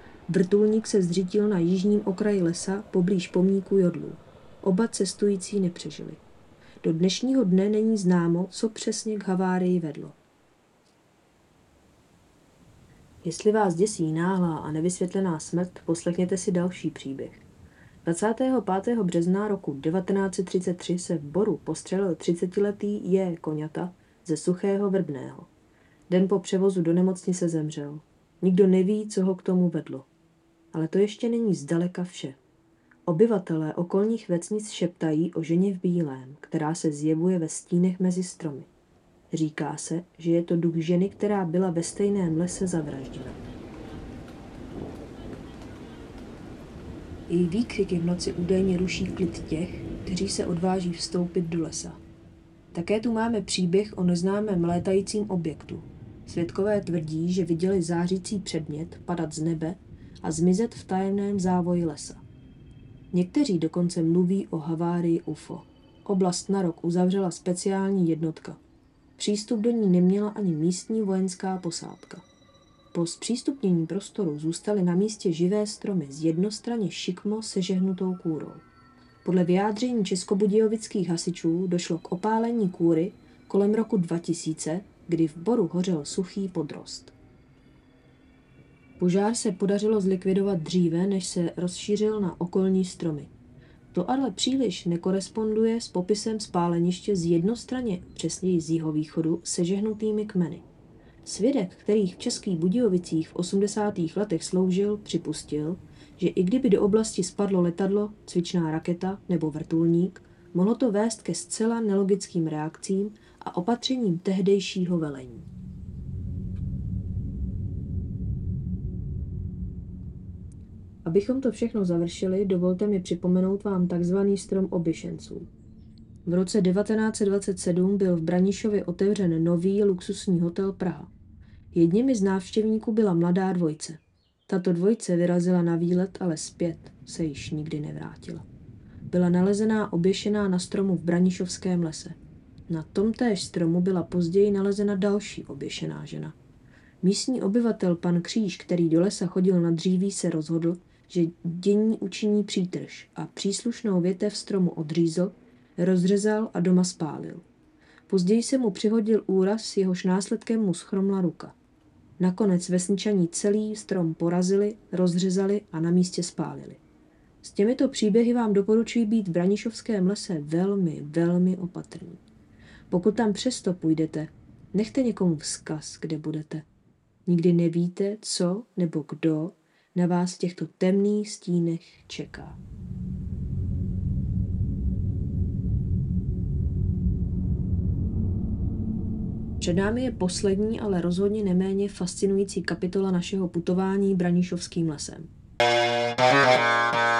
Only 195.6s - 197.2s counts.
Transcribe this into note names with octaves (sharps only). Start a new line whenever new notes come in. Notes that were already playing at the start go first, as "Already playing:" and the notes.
Already playing: A#2
B2
C#3
B2
A#2
A#2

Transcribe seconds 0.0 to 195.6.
Vrtulník se zřítil na jižním okraji lesa poblíž pomníku Jodlů. Oba cestující nepřežili. Do dnešního dne není známo, co přesně k havárii vedlo. Jestli vás děsí náhlá a nevysvětlená smrt, poslechněte si další příběh. 25. března roku 1933 se v Boru postřelil 30-letý J. Koňata ze Suchého Vrbného. Den po převozu do nemocnice zemřel. Nikdo neví, co ho k tomu vedlo. Ale to ještě není zdaleka vše. Obyvatelé okolních vesnic šeptají o ženě v bílém, která se zjevuje ve stínech mezi stromy. Říká se, že je to duch ženy, která byla ve stejném lese zavražděna. Její výkřiky v noci údajně ruší klid těch, kteří se odváží vstoupit do lesa. Také tu máme příběh o neznámém létajícím objektu. Svědkové tvrdí, že viděli zářící předmět padat z nebe a zmizet v tajemném závoji lesa. Někteří dokonce mluví o havárii UFO. Oblast na rok uzavřela speciální jednotka. Přístup do ní neměla ani místní vojenská posádka. Po zpřístupnění prostoru zůstaly na místě živé stromy z jednostranně šikmo sežehnutou kůrou. Podle vyjádření českobudějovických hasičů došlo k opálení kůry kolem roku 2000, kdy v boru hořel suchý podrost. Požár se podařilo zlikvidovat dříve, než se rozšířil na okolní stromy. To ale příliš nekoresponduje s popisem spáleniště z jednostranně, přesněji z jihovýchodu, sežehnutými kmeny. Svědek, který v Českých Budějovicích v 80. letech sloužil, připustil, že i kdyby do oblasti spadlo letadlo, cvičná raketa nebo vrtulník, mohlo to vést ke zcela nelogickým reakcím a opatřením tehdejšího velení. Abychom to všechno završili, dovolte mi připomenout vám takzvaný strom obyšenců. V roce 1927 byl v Branišově otevřen nový luxusní hotel Praha. Jedněmi z návštěvníků byla mladá dvojce. Tato dvojce vyrazila na výlet, ale zpět se již nikdy nevrátila. Byla nalezená oběšená na stromu v Branišovském lese. Na tomtéž stromu byla později nalezena další oběšená žena. Místní obyvatel pan Kříž, který do lesa chodil na dříví, se rozhodl, že dění učiní přítrž a příslušnou větev stromu odřízl, rozřezal a doma spálil. Později se mu přihodil úraz, jehož následkem mu schromla ruka. Nakonec vesničaní celý strom porazili, rozřezali a na místě spálili. S těmito příběhy vám doporučuji být v Branišovském lese velmi, velmi opatrní. Pokud tam přesto půjdete, nechte někomu vzkaz, kde budete. Nikdy nevíte, co nebo kdo na vás v těchto temných stínech čeká. Před námi je poslední, ale rozhodně neméně fascinující kapitola našeho putování Branišovským lesem.